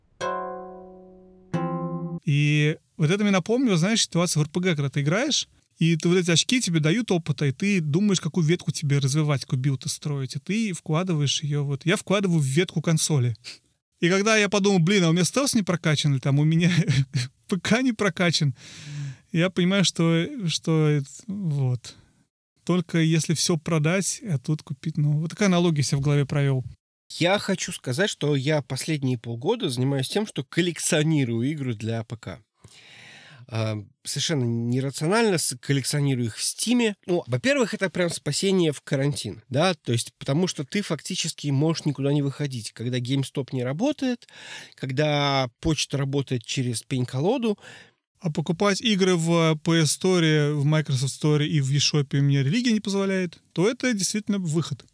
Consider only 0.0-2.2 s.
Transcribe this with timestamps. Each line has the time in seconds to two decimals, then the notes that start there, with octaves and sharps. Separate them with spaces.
0.21 F#3 E4 C5
1.54 E3 F3 C4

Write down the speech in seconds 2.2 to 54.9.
И вот это мне напомнило, знаешь, ситуацию в РПГ, когда ты играешь, и ты вот эти очки тебе дают опыта, и ты думаешь, какую ветку тебе развивать, какой билд строить, и ты вкладываешь ее вот... Я вкладываю в ветку консоли. И когда я подумал, блин, а у меня стелс не прокачан, или там у меня ПК не прокачан, я понимаю, что, что вот. Только если все продать, а тут купить, ну, вот такая аналогия себе в голове провел. Я хочу сказать, что я последние полгода занимаюсь тем, что коллекционирую игры для ПК. А, Совершенно нерационально коллекционирую их в Стиме. Ну, во-первых, это прям спасение в карантин, да, то есть потому что ты фактически можешь никуда не выходить. Когда GameStop не работает, когда почта работает через пень-колоду, А покупать игры в PS Store, в Microsoft Store и в eShop мне религия не позволяет, то это действительно выход.